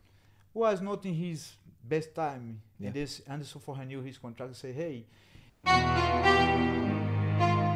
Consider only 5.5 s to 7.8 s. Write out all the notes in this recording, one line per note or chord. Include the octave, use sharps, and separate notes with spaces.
E2 B2 F#4
F4
G4
G#2 D#3
F4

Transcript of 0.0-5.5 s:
was not in his best time, Yeah. and this Anderson for renew his contract say, hey,